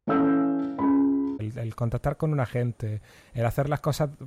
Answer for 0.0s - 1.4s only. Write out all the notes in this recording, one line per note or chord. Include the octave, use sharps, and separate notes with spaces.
E3 C#4 A4 F5 E6 G6
C#2 B5